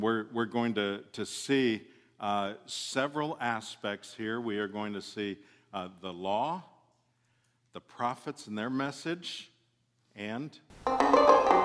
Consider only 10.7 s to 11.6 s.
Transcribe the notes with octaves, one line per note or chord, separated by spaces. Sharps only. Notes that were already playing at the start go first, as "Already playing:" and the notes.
C4
C#3
C5 D5
G#4 C5
F#3 G4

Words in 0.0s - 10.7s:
we're, we're going to, to see uh, several aspects here. We are going to see uh, the law, the prophets and their message, and